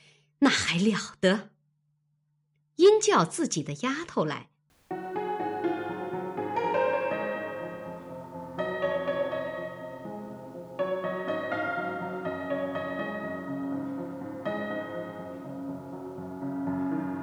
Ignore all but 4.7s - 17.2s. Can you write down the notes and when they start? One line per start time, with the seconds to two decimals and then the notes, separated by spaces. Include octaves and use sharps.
4.91 F#3 F#4
5.15 F#3 G#4
5.40 G#2 F#4
5.64 G#2 F4
5.89 F#3
6.13 F#3
6.37 G#2 G#4
6.56 A#4
6.62 F3
6.74 C5
6.87 G#2
6.93 C#5
7.11 G#3 D#5
7.35 G#2
7.61 F3
7.85 F2
8.09 C3
8.34 F2
8.58 F#3 D#5
8.82 F2 C#5
9.07 C3 C#5
9.31 C3 D#5
9.56 F3
9.81 C3
10.05 G#3
10.30 C3
10.54 F3
10.79 F#3 C#5
11.04 F#3 D#5
11.27 G#2 D#5
11.52 G#2 F5
11.77 F#3
12.01 F#3
12.25 F#2 D#5
12.50 C#3 C#5
12.75 F#2 D#5
12.99 G#3 D#5
13.23 F#2
13.48 C#3
13.72 G#2
13.98 F3
14.21 G#2
14.45 G#3 D#5
14.70 G#2
14.94 F3
15.19 F#2
15.44 C#3
15.69 F#2
15.93 F#3
16.18 F#2
16.42 C#3
16.67 F#2
16.91 D#3